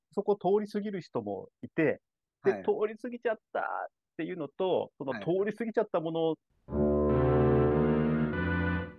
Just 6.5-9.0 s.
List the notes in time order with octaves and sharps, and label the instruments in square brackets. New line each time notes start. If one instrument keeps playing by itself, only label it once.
[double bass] D2
[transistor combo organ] C3 A3
D3 D#3 A#3
F2 D4 B4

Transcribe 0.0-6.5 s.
そこ通り過ぎる人もいて、で、はい。通り過ぎちゃったっていうのと、そのはい。通り過ぎちゃったもの